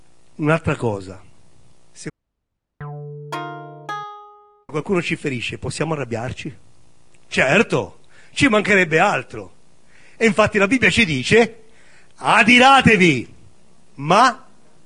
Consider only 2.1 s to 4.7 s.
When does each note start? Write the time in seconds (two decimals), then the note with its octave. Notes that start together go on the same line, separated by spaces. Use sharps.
2.81 D3
3.32 D#4 F4 A#4
3.89 G#4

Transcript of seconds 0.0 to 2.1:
un'altra cosa. Se